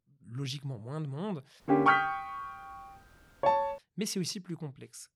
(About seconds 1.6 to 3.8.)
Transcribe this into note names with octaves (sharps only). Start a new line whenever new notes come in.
D3 A#3 C#4 G4
G5 C#6 D#6 F6 G6 B6
C#5 A5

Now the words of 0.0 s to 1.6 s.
logiquement moins de monde,